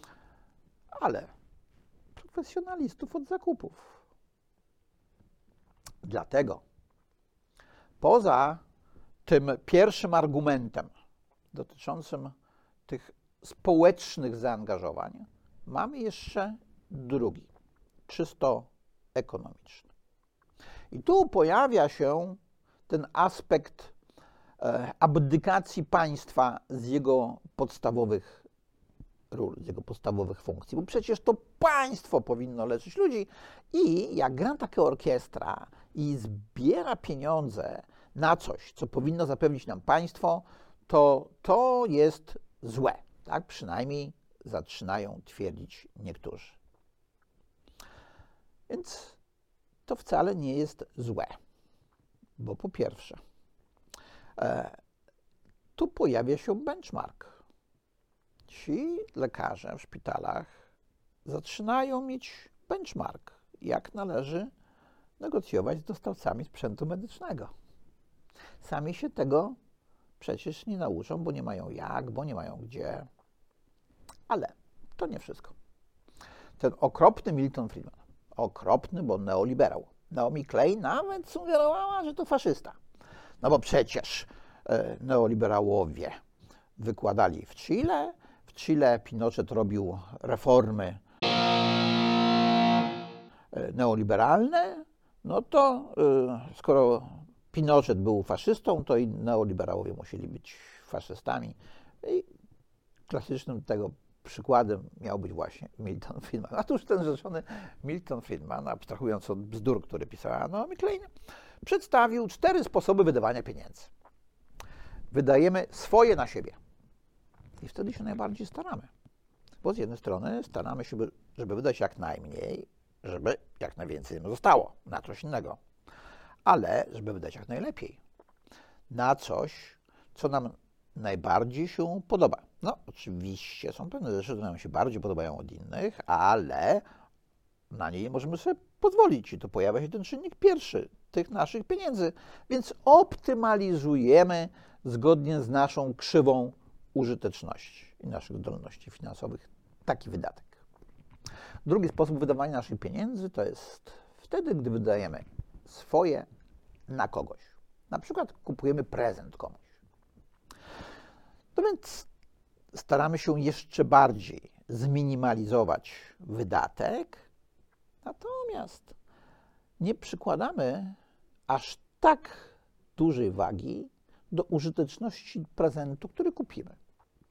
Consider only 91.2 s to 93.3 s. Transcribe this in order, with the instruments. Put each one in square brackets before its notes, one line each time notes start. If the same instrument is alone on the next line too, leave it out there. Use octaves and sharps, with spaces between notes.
[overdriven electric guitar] F3 A#3